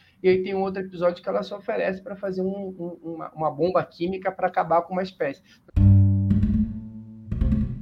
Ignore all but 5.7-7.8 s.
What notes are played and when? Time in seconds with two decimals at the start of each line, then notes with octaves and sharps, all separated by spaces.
5.76 G2
6.30 F#2
6.43 G2
6.54 A2
7.32 A#2
7.41 C3
7.52 C3
7.61 A#2